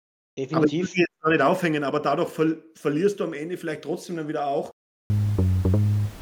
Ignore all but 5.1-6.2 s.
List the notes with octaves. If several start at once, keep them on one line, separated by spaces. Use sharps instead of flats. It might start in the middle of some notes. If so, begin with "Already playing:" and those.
Already playing: G#2
F#2
F#2
G#2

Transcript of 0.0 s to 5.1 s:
Definitiv. Aber ich will nicht aufhängen, aber dadurch ver verlierst du am Ende vielleicht trotzdem dann wieder auch